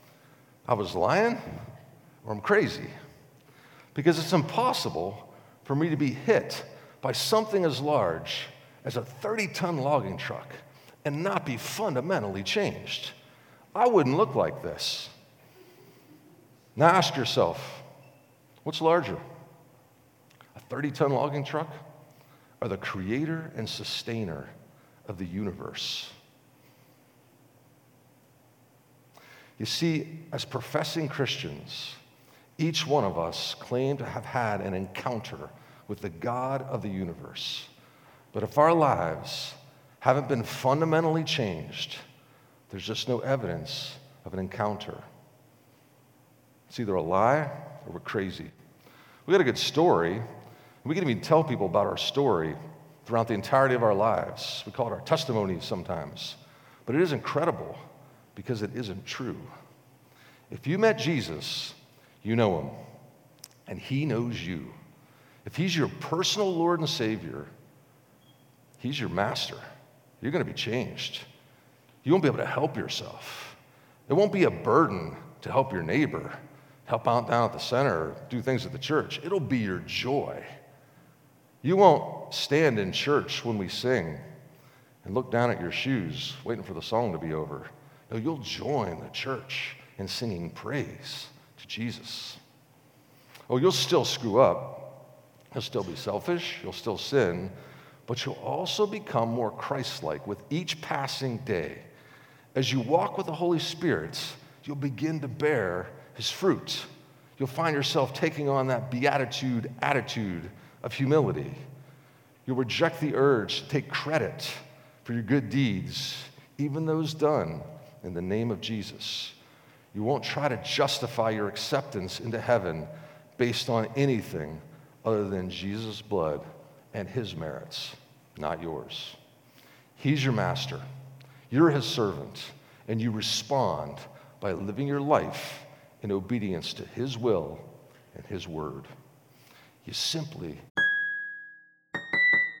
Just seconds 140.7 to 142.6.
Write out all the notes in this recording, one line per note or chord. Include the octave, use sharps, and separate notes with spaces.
G#6
A#6
B6
A#6